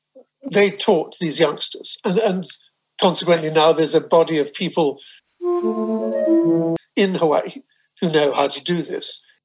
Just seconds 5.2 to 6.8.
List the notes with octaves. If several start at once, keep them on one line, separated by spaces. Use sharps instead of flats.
F4
A3
A3
A3
C#5
D#5
E4
E3
E3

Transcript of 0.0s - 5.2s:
they taught these youngsters, and, and consequently now there's a body of people